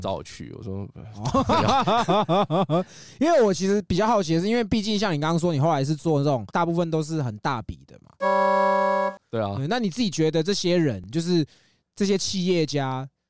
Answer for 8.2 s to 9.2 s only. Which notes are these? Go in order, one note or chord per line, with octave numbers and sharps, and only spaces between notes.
G3 C#5